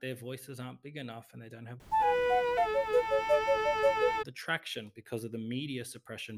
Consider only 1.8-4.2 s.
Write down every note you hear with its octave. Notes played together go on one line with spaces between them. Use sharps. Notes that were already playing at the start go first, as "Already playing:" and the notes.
A5
B4 G#5
F#5
A4 F5
C#5
B4
C#5
D5
C#5
D5
C#5
B4